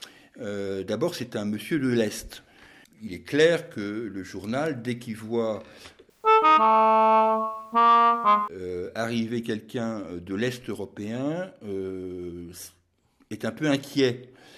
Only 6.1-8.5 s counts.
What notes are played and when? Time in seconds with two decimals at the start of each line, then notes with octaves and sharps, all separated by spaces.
6.26 A4
6.44 D#4
6.59 A3
7.75 A#3
8.25 G#3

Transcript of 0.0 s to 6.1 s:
D'abord, c'est un monsieur de l'Est. Il est clair que le journal, dès qu'il voit